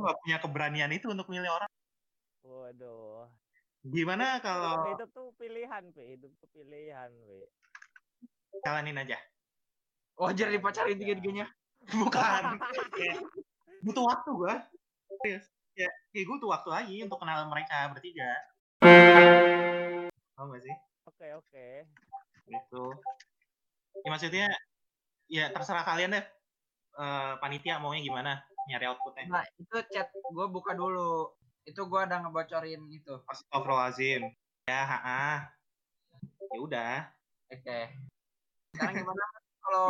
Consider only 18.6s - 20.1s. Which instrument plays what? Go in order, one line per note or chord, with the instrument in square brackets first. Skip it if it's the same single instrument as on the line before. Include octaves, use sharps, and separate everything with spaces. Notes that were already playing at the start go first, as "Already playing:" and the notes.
[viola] F3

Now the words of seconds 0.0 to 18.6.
gak punya keberanian itu untuk milih orang. Waduh. Gimana kalau Hidup tuh pilihan, Pi. Hidup tuh pilihan, Pi. jalanin aja? wajar dipacarin tiga-tiganya. Bukan. Butuh waktu gue. Serius. Ya, kayak gue butuh waktu lagi untuk kenal mereka bertiga.